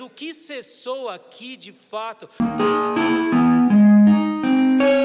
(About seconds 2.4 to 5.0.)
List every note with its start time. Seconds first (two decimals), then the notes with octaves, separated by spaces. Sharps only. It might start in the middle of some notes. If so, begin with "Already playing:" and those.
Already playing: A#3 D#4
2.60 G#4
2.96 E4
3.32 B3
3.70 G#3
4.07 D#4
4.43 C4
4.80 C#5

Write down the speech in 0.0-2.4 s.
o que cessou aqui de fato,